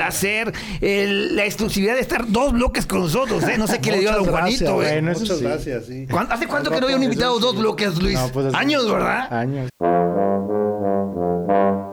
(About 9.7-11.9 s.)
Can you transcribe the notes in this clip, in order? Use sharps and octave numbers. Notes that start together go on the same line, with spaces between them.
F2
G2
G#2
G2
F2
G2